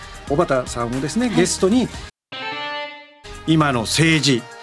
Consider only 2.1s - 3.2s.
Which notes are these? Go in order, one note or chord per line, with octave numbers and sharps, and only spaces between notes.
C4
A4
D4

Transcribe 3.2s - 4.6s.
今の政治